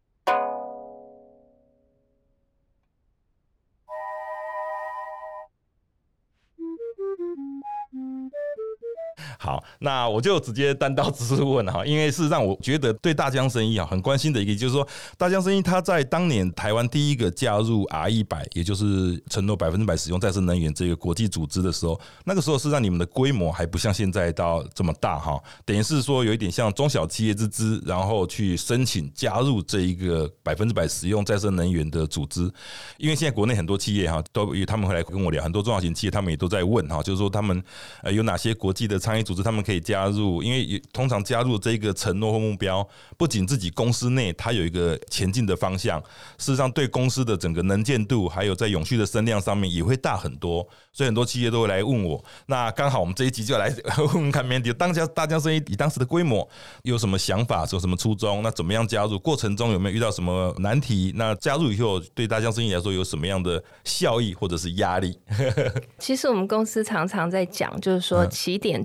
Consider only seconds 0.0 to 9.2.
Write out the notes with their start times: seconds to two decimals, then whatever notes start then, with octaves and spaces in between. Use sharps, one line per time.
0.27 C#3 G#3 B3
3.88 D#5 G5 A5 B5
6.59 E4
6.78 A#4
6.98 G4
7.18 F4
7.36 C#4
7.63 G#5
7.93 C4
8.33 D5
8.57 A4
8.82 A#4
8.96 E5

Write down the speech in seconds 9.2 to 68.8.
好，那我就直接单刀直入问哈，因为是让我觉得对大疆生意啊很关心的一个，就是说 大疆生意它在当年台湾第一个加入 R 一百，也就是承诺百分之百使用再生能源这个国际组织的时候，那个时候是让你们的规模还不像现在到这么大哈，等于是说有一点像中小企业之资，然后去申请加入这一个百分之百使用再生能源的组织，因为现在国内很多企业哈都他们会来跟我聊，很多中小型企业他们也都在问哈，就是说他们呃有哪些国际的。商业组织他们可以加入，因为通常加入这个承诺或目标，不仅自己公司内它有一个前进的方向，事实上对公司的整个能见度，还有在永续的声量上面也会大很多。所以很多企业都会来问我，那刚好我们这一集就来问问看，Mandy，当家大疆生意以当时的规模 有什么想法，有什么初衷？那怎么样加入？过程中有没有遇到什么难题？那加入以后对大疆生意来说有什么样的效益或者是压力？其实我们公司常常在讲，就是说起点。